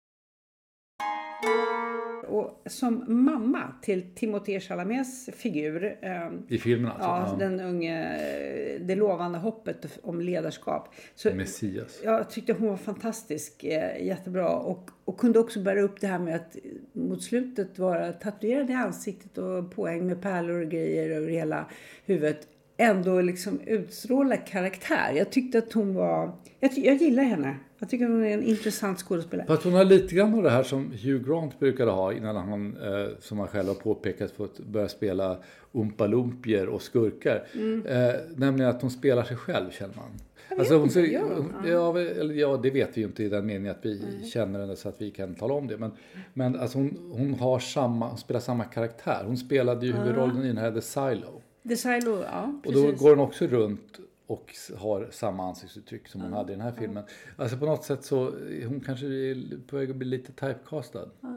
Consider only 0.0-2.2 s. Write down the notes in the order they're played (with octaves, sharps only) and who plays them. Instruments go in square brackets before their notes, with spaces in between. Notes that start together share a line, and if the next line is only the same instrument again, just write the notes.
[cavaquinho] D#4 G#5 C6
[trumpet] A#3 [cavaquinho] A4 B5